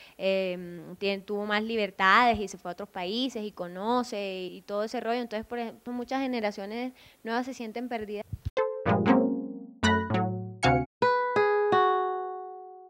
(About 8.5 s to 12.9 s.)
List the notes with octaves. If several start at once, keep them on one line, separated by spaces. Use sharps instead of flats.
A4 C5
G2 A#2 F3 G3 G#3
F#3 G#3 A#3 C4 C#4
F#2 A3 B5 F#6 A#6
A2 F#3
D2 C3 F#4 F5 G#5 C#7
B4
G#4
F#4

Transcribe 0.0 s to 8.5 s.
em, tiene, tuvo más libertades y se fue a otros países y conoce y todo ese rollo. Entonces, por ejemplo, muchas generaciones nuevas se sienten perdidas?